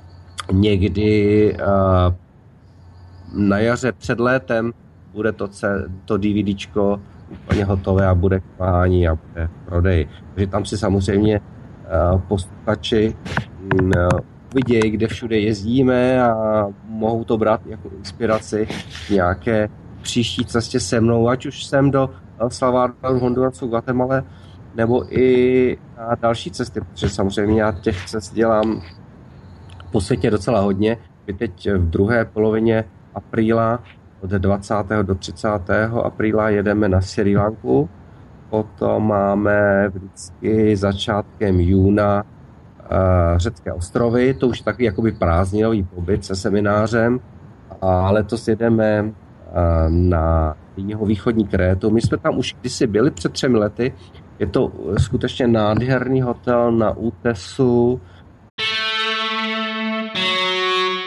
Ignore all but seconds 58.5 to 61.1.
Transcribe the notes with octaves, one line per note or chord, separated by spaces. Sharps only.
A3
F#3